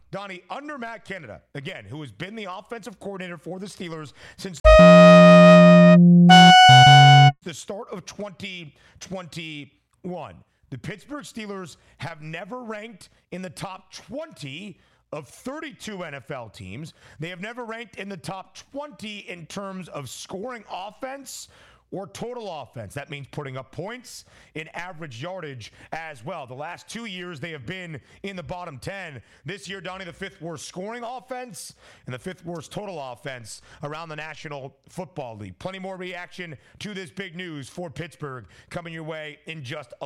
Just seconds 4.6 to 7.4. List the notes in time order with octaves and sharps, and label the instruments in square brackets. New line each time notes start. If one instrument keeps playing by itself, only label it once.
[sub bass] G#1 [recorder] D#5
[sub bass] F3
[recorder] F#5
[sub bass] C3
C#3